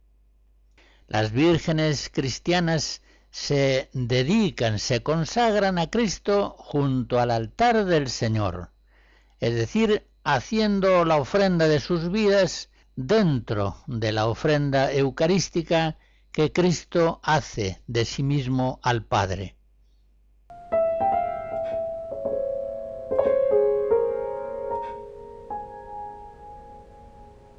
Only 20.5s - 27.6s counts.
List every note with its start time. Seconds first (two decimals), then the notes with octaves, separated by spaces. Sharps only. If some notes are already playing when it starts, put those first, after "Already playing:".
Already playing: F5
20.72 E5
21.01 G5
21.12 F5
21.52 E5
21.72 E5
22.11 C#5
22.25 C#5
22.32 C5
23.11 C5
23.19 C#5
23.25 C5
23.51 G#4
23.91 A#4
24.71 A#5
25.50 G#5